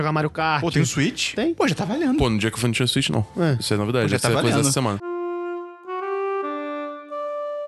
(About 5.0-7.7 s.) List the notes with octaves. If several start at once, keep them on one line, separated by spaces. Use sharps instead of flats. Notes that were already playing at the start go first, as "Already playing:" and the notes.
F4
F#4
G4
D4
D5